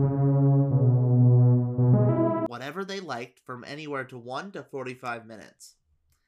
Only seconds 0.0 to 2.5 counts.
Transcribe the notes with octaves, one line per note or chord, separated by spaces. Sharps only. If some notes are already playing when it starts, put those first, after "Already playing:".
Already playing: C#3
B2
B2
G#3
E4
E4